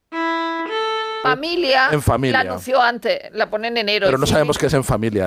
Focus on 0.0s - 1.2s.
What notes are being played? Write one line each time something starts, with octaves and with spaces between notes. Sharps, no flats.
E4
A4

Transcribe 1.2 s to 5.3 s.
familia, En familia. la anunció antes, la pone en enero. Pero no sabemos qué es en familia.